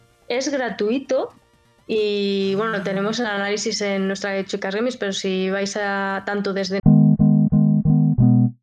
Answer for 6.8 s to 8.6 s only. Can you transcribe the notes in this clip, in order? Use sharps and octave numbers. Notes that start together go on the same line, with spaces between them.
D#3 G#3 B3
D#3 G#3 B3
D#3 G#3 B3
D#3 G#3 B3
B2 G#3 B3